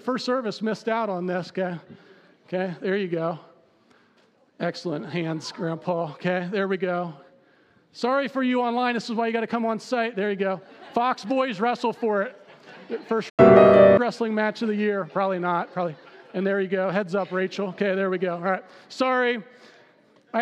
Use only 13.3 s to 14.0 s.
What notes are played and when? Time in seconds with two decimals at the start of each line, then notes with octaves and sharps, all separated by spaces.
13.39 B2 G3 A#3 E5
13.56 D#5
13.74 D5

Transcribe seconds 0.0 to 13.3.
first service missed out on this. Okay. Okay, there you go. Excellent hands, Grandpa. Okay, there we go. Sorry for you online. This is why you got to come on site. There you go. Fox boys wrestle for it. First